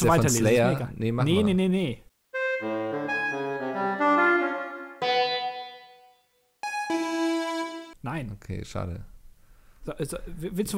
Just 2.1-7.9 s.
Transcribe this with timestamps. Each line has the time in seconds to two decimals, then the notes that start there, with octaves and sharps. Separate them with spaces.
2.34 C5
2.61 A2
2.92 D3
3.08 G#5
3.31 C#3
3.59 C3
3.74 G3
4.00 D4
4.17 F4
4.41 C#4
5.02 B3
6.63 G#5
6.90 E4